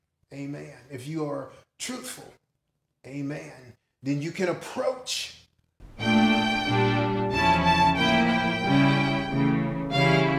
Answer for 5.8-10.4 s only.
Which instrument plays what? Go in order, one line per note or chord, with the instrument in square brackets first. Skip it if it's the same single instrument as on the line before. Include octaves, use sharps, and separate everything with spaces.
[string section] A#2 A3 D4 G5
A#2 G3 D4
E2 C#3 F3 C#4 E4 A5
A5
A2 F3 A#3 E4 G5
G5
C#3 G3 C#4 E4
C#3 E3 A3
C#3 E3 G3 C#4 E4 F5